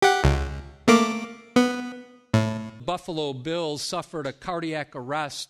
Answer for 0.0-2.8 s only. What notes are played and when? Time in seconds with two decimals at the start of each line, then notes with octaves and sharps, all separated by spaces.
0.02 G4 F#5
0.24 C#2
0.88 A3 A#3 D6
1.56 B3
2.34 A2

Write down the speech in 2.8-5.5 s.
Buffalo Bills suffered a cardiac arrest